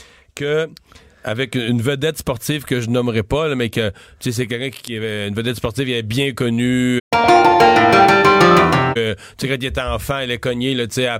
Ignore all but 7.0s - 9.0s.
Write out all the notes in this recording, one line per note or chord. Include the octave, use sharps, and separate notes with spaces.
A#3 A#5
F4 F5
G5
F4 A5
A#3 G5
A2
G3 F5
G5
G3 A5
G3 C6
F3 D6
E6
E2
D6
C3 D6